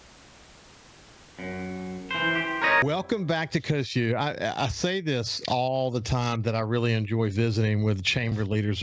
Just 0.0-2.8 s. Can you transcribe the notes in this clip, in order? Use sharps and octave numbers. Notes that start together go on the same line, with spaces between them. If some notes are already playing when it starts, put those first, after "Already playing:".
F#2
E3 C5
G4
A#4 C#5 D#5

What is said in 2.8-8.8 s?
Welcome back to Coast View. I, I, say this all the time that I really enjoy visiting with chamber leaders